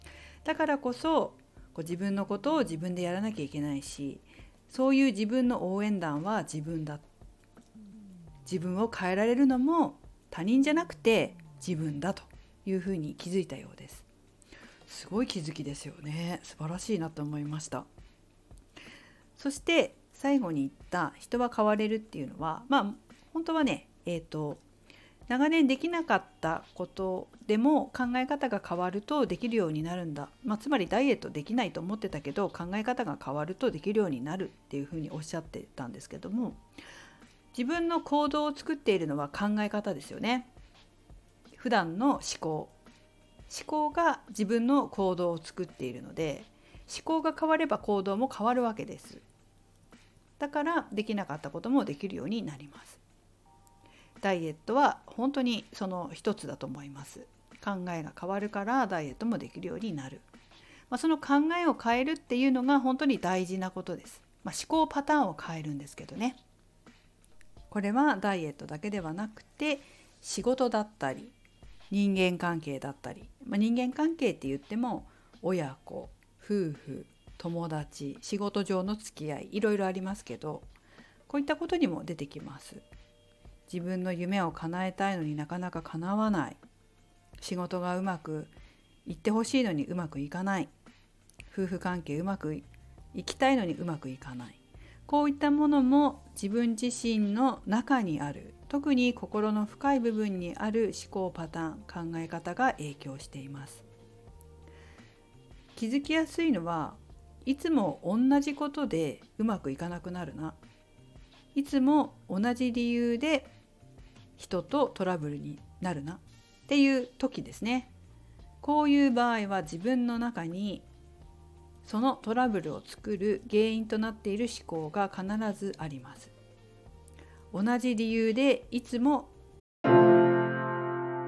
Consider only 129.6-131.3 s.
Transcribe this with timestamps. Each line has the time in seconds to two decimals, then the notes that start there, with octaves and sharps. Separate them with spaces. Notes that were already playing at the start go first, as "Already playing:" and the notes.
129.84 C3 F3 A3 C4 F4